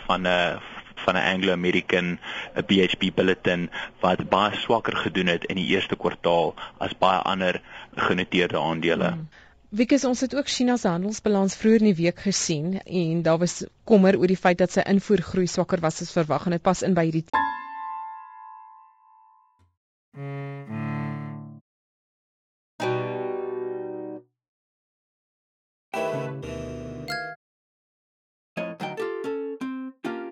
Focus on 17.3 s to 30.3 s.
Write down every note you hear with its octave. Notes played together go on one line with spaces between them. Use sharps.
A5 B5 C6 G#6 A6
C#3
A2 D3
B2 G3 D#4
D#3 A3 E4 G4 B4 C#5 E5 G5
A2 C#3 C#4
D2 B2 D#3 E3
F5 F6 G#6
F2 A2 C#5 D#5
D2 F#3 D#4 G5
F4 G4 A4
C#4 A4
C4
A#3 C#4 D4 F4 G4